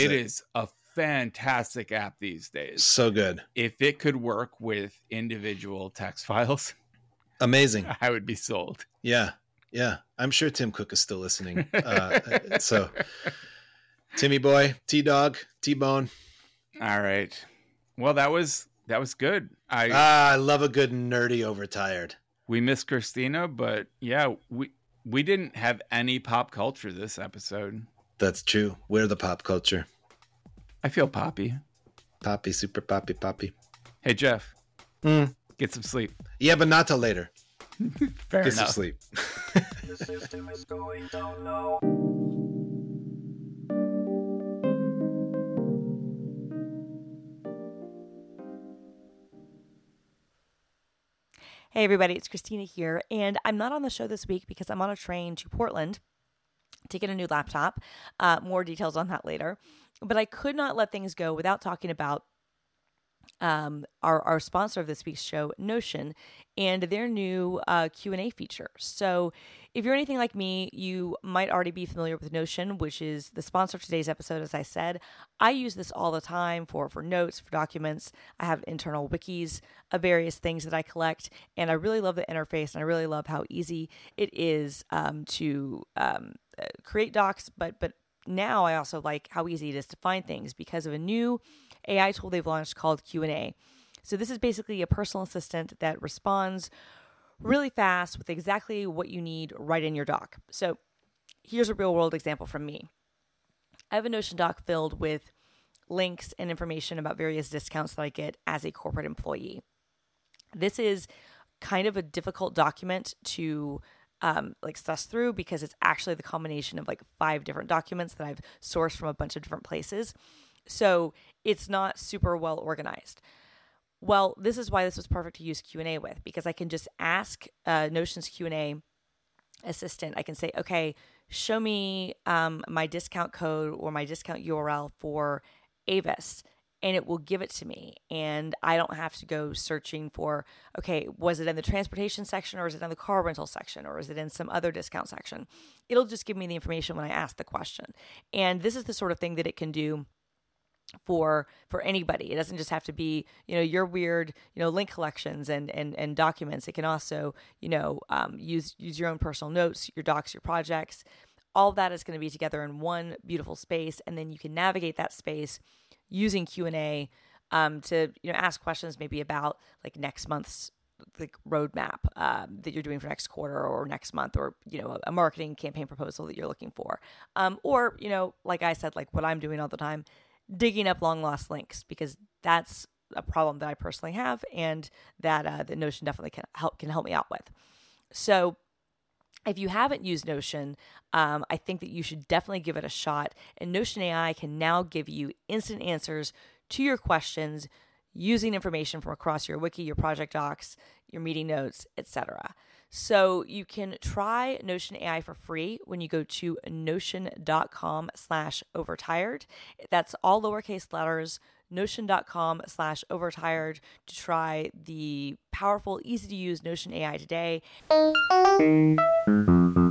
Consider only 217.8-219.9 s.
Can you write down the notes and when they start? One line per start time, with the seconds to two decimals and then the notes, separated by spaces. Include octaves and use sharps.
217.91 D#4
218.15 F6
218.30 F#4
218.45 G4
218.59 D#3
218.98 E5
219.27 G#2
219.48 F2
219.76 F2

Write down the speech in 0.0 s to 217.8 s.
it it, is a fantastic app these days. so good. If it could work with individual text files, Amazing. I would be sold. Yeah. Yeah. I'm sure Tim Cook is still listening. Uh, so, Timmy Boy, T Dog, T Bone. All right. Well, that was that was good. I Ah, I love a good nerdy overtired. we miss Christina, but yeah, we we didn't have any pop culture this episode. That's true. We're the pop culture. I feel poppy. Poppy, super poppy, poppy. Hey Jeff, Hmm. get some sleep. Yeah, but not till later. Fair Get some enough. sleep. Hey, everybody, it's Christina here, and I'm not on the show this week because I'm on a train to Portland to get a new laptop. Uh, more details on that later. But I could not let things go without talking about um, our, our sponsor of this week's show, Notion, and their new uh, Q&A feature. So if you're anything like me, you might already be familiar with Notion, which is the sponsor of today's episode, as I said. I use this all the time for, for notes, for documents. I have internal wikis of various things that I collect, and I really love the interface, and I really love how easy it is um, to um, uh, create docs, but but now I also like how easy it is to find things because of a new AI tool they've launched called Q&A. So this is basically a personal assistant that responds really fast with exactly what you need right in your doc. So here's a real world example from me. I have a Notion doc filled with links and information about various discounts that I get as a corporate employee. This is kind of a difficult document to um, like suss through because it's actually the combination of like five different documents that I've sourced from a bunch of different places. So it's not super well organized. Well, this is why this was perfect to use Q&A with because I can just ask uh, Notion's Q&A assistant. I can say, okay, show me um, my discount code or my discount URL for Avis and it will give it to me. And i don't have to go searching for okay was it in the transportation section or is it in the car rental section or is it in some other discount section? It'll just give me the information when i ask the question. And this is the sort of thing that it can do for for anybody. It doesn't just have to be you know your weird you know link collections and and and documents. It can also you know um, use use your own personal notes your docs your projects. All that is going to be together in one beautiful space and then you can navigate that space using q&a um, to you know ask questions maybe about like next month's like roadmap um, that you're doing for next quarter or next month or you know a marketing campaign proposal that you're looking for. Um, or you know like i said like what i'm doing all the time digging up long lost links because that's a problem that i personally have and that uh, the notion definitely can help can help me out with. So if you haven't used Notion, um, I think that you should definitely give it a shot. And Notion AI can now give you instant answers to your questions using information from across your wiki, your project docs, your meeting notes, etc. So you can try Notion AI for free when you go to notion.com slash overtired. That's all lowercase letters, notion.com slash overtired to try the powerful, easy to use Notion AI today.